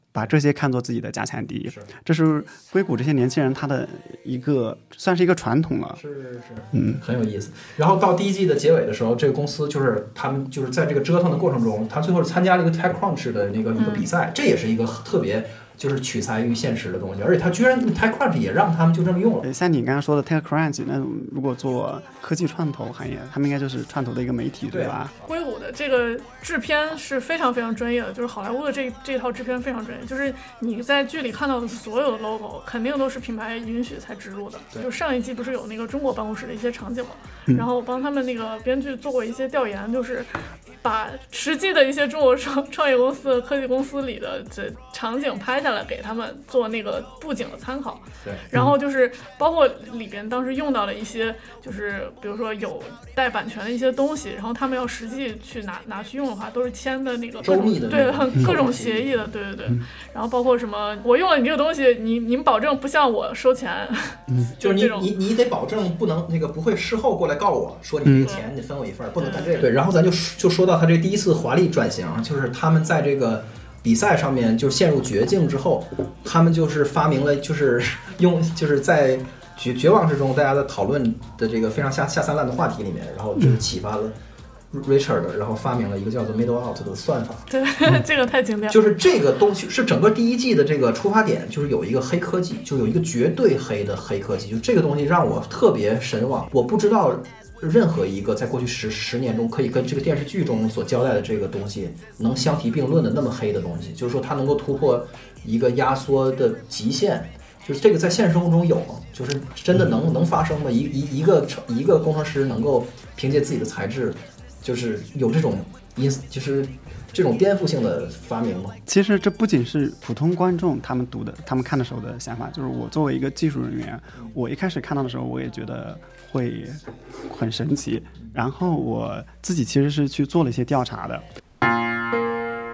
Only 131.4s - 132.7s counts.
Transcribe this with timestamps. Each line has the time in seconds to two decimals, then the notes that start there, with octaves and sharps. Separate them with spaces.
131.62 A#2
132.12 A#3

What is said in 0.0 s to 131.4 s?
把这些看作自己的家产，第一是，这是硅谷这些年轻人他的一个算是一个传统了。是是是，嗯，很有意思。然后到第一季的结尾的时候，这个公司就是他们就是在这个折腾的过程中，他最后参加了一个 TechCrunch 的那个一个比赛，这也是一个特别 就是取材于现实的东西，而且他居然 TechCrunch 也让他们就这么用了。呃像你刚刚说的 TechCrunch，那 如果做科技创投行业，他们应该就是创投的一个媒体，对吧？硅谷的这个制片是非常非常专业的，就是好莱坞的这这套制片非常专业，就是你在剧里看到的所有的 logo 肯定都是品牌允许才植入的。就上一季不是有那个中国办公室的一些场景嘛，然后我帮他们那个编剧做过一些调研，就是把实际的一些中国创创业公司、科技公司里的这场景拍下来，给他们做那个布景的参考。对，然后就是包括里边当时用到的一些，就是比如说有带版权的一些东西，然后他们要实际去拿拿去用的话，都是签的那个周密的那对，很各种嗯协议的，对对对。然后包括什么，我用了你这个东西，你你们保证不向我收钱，就是你你你得保证不能那个不会事后过来告我说你这个钱你分我一份儿，不能干这个。对，然后咱就就说到他这第一次华丽转型，就是他们在这个比赛上面就陷入绝境之后，他们就是发明了就是用就是在绝绝望之中大家在讨论的这个非常下下三滥的话题里面，然后就是启发了 Richard，然后发明了一个叫做 Middle Out 的算法。对，这个太经典了。就是这个东西是整个第一季的这个出发点，就是有一个黑科技，就有一个绝对黑的黑科技，就这个东西让我特别神往。我不知道任何一个在过去十十年中可以跟这个电视剧中所交代的这个东西能相提并论的那么黑的东西，就是说它能够突破一个压缩的极限。就是这个在现实生活中有吗？就是真的能能发生吗？一一一个一个工程师能够凭借自己的才智，就是有这种因，就是这种颠覆性的发明吗？其实这不仅是普通观众他们读的、他们看的时候的想法，就是我作为一个技术人员，我一开始看到的时候，我也觉得会很神奇。然后我自己其实是去做了一些调查的，